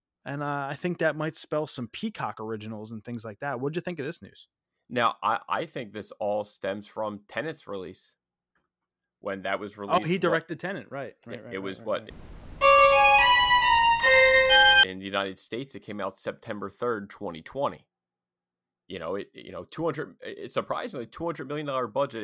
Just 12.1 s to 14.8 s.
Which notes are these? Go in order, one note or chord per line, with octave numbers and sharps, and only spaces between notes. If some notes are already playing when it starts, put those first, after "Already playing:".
C#5 D6
G#5
B5
A#5
C5 A#6
G#5 G6